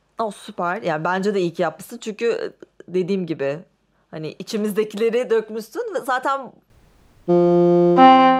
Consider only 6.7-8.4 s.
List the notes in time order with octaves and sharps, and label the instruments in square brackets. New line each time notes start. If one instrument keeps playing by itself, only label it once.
[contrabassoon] F3
[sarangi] C4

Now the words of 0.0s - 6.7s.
o süper. Yani bence de iyi ki yapmışsın. Çünkü dediğim gibi hani içimizdekileri dökmüşsün zaten